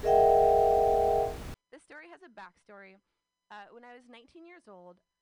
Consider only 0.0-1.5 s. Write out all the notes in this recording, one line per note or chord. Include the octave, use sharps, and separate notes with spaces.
G#4 A#4 D#5 E5 F#5 G5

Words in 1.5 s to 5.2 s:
this story has a backstory. Uh, when I was 19 years old,